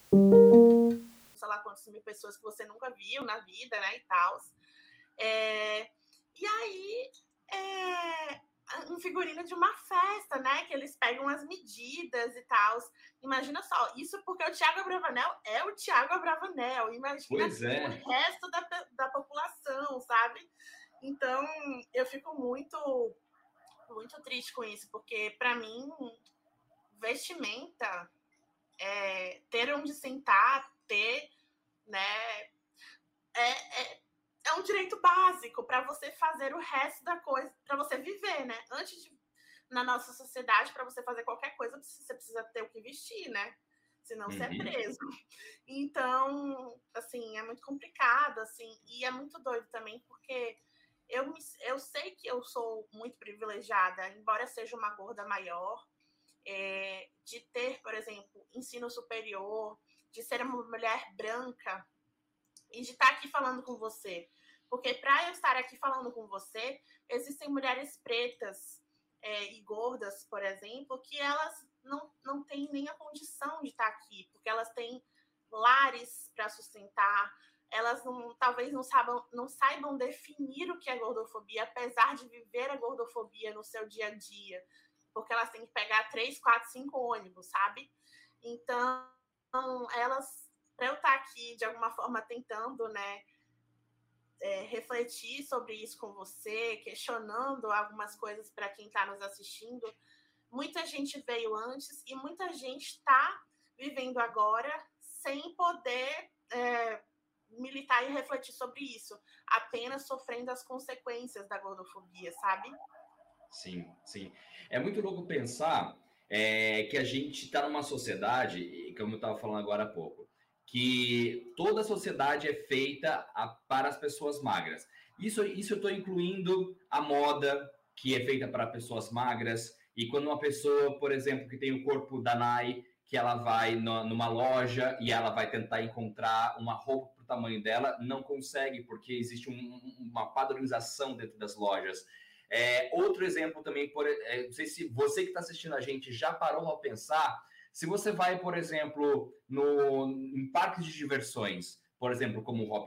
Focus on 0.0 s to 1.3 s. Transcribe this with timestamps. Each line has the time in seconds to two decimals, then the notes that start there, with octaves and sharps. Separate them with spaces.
0.13 G3
0.32 A#4
0.51 A#3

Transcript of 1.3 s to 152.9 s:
sei lá quantas mil pessoas que você nunca viu na vida, né? E tal. É, e aí. É, um figurino de uma festa, né? Que eles pegam as medidas e tal. Imagina só, isso porque o Thiago Abravanel é o Thiago Abravanel. Imagina é. o resto da, da população, sabe? Então, eu fico muito, muito triste com isso, porque para mim, vestimenta, é, ter onde sentar, ter, né? É, é, é um direito básico para você fazer o resto da coisa, para você viver, né? Antes de, na nossa sociedade, para você fazer qualquer coisa, você precisa ter o que vestir, né? Senão uhum. você é uhum. preso. Então, assim, é muito complicado, assim, e é muito doido também, porque eu, me, eu sei que eu sou muito privilegiada, embora seja uma gorda maior, é, de ter, por exemplo, ensino superior, de ser uma mulher branca e de estar aqui falando com você. Porque para eu estar aqui falando com você, existem mulheres pretas é, e gordas, por exemplo, que elas não, não têm nem a condição de estar aqui, porque elas têm lares para sustentar, elas não, talvez não saibam, não saibam definir o que é gordofobia, apesar de viver a gordofobia no seu dia a dia, porque elas têm que pegar três, quatro, cinco ônibus, sabe? Então, elas, para eu estar aqui de alguma forma tentando, né, é, refletir sobre isso com você, questionando algumas coisas para quem está nos assistindo. Muita gente veio antes e muita gente está vivendo agora sem poder é, militar e refletir sobre isso, apenas sofrendo as consequências da gordofobia, sabe? Sim, sim. É muito louco pensar é, que a gente está numa sociedade, como eu estava falando agora há pouco, que toda a sociedade é feita a, para as pessoas magras. Isso, isso eu estou incluindo a moda, que é feita para pessoas magras, e quando uma pessoa, por exemplo, que tem o corpo da Nai, que ela vai no, numa loja e ela vai tentar encontrar uma roupa para o tamanho dela, não consegue, porque existe um, uma padronização dentro das lojas. É, outro exemplo também, por, é, não sei se você que está assistindo a gente já parou a pensar se você vai, por exemplo, no, em parques de diversões, por exemplo, como o Hop